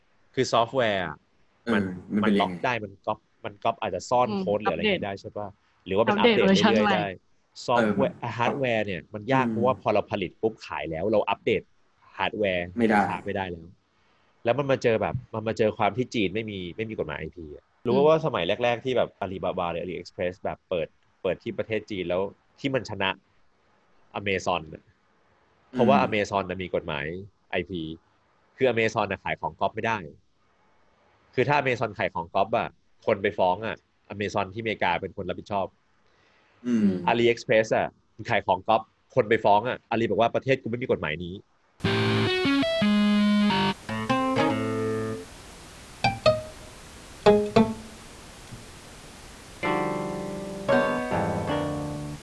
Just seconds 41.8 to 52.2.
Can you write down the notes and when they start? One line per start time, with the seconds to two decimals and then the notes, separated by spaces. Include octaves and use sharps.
41.85 A2 G4
42.27 F#4
42.45 C#4
42.63 E5
42.82 G#3
43.50 G3 A#5
43.89 A2
44.09 C4
44.36 D#3 C#4 D#4
44.50 A2
46.04 G5
46.26 D#5
47.26 G#3
47.56 A3
49.63 D3 F3 G3 D#4 F#4 D5 C7
50.69 D3 A#3 B3 C#5 D#5 G6
51.11 F2 G#2 E3 G3
51.47 D2 D4 A#4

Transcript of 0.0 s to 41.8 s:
คือซอฟต์แวร์อะเออมันมันมัเป็นนล็ยัอกงไงมันล็อกได้มันก๊อปมันก๊อปอาจจะซ่อนอืมโค้ดหรืออะไรอย่างอัปเดตนี้ได้ใช่ป่ะหรือว่ามันอัปปเดตเวอร์ชันเรื่อยใหม่ๆได้ซอฟต์แวร์ฮาร์ดแวร์เนี่ยมันยากอืมเพราะว่าพอเราผลิตปุ๊บขายแล้วเราอัปเดตฮาร์ดแวร์ไม่ได้ขายไม่ได้แล้ว แล้วมันมาเจอแบบมันมาเจอความที่จีนไม่มีไม่มีกฎหมาย IP รู้อืมว่าสมัยแรก ๆ ที่แบบอาลีบาบาหรือ AliExpress แบบเปิด เปิดที่ประเทศจีนแล้วที่มันชนะอเมซอนเพราะว่าอเมซอนมีกฎหมาย IP คืออเมซอนขายของก๊อปไม่ได้คือถ้าอเมซอนขายของก๊อปอะคนไปฟ้องอะอเมซอนที่อเมริกาเป็นคนรับผิดชอบ อืม AliExpress อะ ขายของก๊อปคนไปฟ้องอะอาลีบอกว่าประเทศกูไม่มีกฎหมายนี้